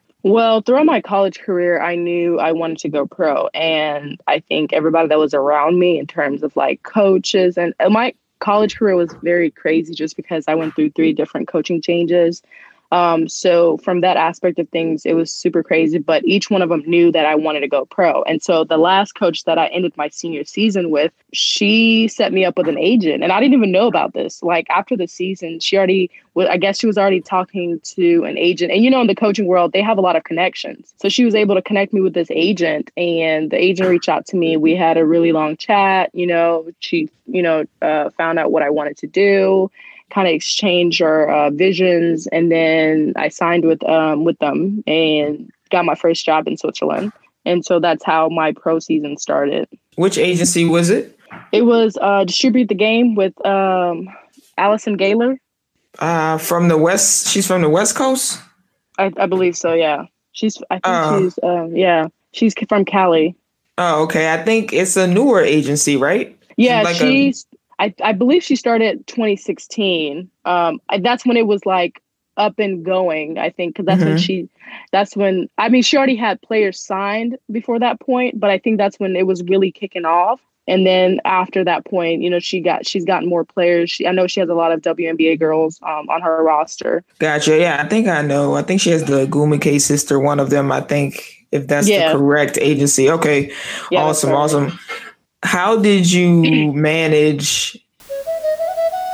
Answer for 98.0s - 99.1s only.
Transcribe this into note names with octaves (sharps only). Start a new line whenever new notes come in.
C#5
E5
D#5
E5
F#5
E5
F#5